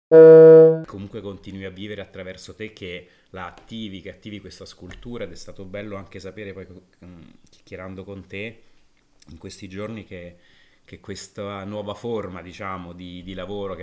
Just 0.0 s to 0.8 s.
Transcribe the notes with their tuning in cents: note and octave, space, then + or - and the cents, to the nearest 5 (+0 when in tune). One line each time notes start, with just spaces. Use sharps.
E3 -45